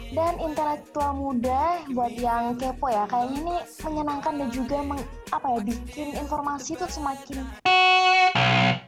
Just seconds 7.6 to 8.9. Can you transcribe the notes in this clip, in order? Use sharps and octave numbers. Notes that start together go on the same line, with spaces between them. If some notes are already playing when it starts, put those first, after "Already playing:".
F#4
B1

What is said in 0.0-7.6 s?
Dan intelektual muda buat yang kepo ya, kayaknya ini menyenangkan dan juga meng, apa ya bikin informasi itu semakin